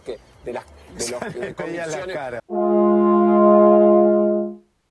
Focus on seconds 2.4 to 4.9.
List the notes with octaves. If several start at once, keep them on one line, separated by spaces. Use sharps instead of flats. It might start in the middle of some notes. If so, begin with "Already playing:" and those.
G#3 F4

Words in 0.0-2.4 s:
que, de las, de los de convicciones,